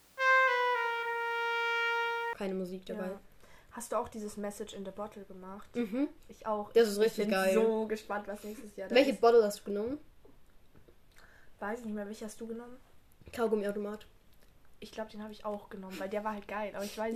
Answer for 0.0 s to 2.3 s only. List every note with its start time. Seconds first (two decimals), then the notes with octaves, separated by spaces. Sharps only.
0.19 C5
0.48 B4
0.75 A#4
1.04 A#4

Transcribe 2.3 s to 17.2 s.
keine Musik dabei. Ja. Hast du auch dieses Message in the Bottle gemacht? Mhm. Ich auch. Das ist ich richtig bin geil. so gespannt, was nächstes Jahr da Welche ist. Bottle hast du genommen? Weiß ich nicht mehr, welche hast du genommen? Kaugummiautomat. Ich glaube, den habe ich auch genommen, weil der war halt geil. Aber ich weiß